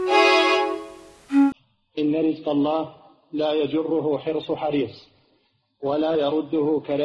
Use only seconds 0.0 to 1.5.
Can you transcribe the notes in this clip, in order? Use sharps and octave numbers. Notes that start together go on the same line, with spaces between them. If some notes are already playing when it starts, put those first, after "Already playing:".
Already playing: F#4
E4 G#4 C#5 G#5
C#4